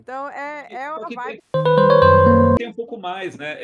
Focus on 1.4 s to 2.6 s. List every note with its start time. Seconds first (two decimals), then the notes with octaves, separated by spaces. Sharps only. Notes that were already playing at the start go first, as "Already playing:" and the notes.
1.54 D#3 C5
1.66 B4
1.77 G3 C5
1.90 C#5
2.02 F#2 C5
2.26 A#3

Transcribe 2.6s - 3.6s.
tem um pouco mais, né?